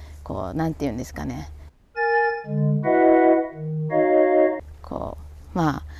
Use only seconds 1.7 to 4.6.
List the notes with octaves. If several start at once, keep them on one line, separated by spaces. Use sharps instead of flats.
A#4 G#5 A6
D3 G#3
E4 F#4 B4 D#5 E5 F#5
D#3
D#4 F#4 C#5 D#5 F5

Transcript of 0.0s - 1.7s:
こうなんて言うんですかね。